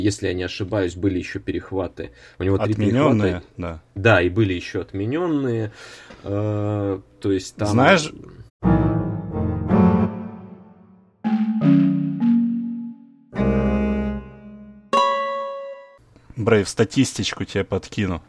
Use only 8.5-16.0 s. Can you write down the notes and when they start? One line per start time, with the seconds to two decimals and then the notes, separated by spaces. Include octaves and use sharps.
8.63 B1 A2 D#3 E3 F#3
8.93 G#1
9.29 F1 A2 D#3
9.66 F2 G#2 F#3 G3 A3
11.24 G#3 A3
11.61 D#3 F#3 C#4
12.20 A#3
13.36 C2 G#3
14.93 C#5 B5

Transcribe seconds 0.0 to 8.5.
Если я не ошибаюсь, были еще перехваты. У него три Отмененные, перехвата. да. Да, и были еще отмененные. Э, то есть там... Знаешь,